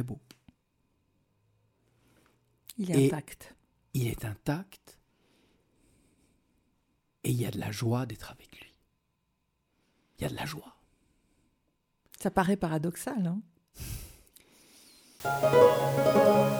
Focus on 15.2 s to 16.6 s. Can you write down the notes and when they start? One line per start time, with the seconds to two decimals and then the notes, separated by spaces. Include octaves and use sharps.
15.25 C#3 F5
15.43 C#3 D#5
15.53 B4
15.61 C#3 C#5
15.79 C#3
15.97 C#4
16.06 D#5
16.15 G#3 C#5
16.25 D#5
16.34 C#3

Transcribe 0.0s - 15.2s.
beau. Il est intact. Il est intact. Et il y a de la joie d'être avec lui. Il y a de la joie. Ça paraît paradoxal, hein?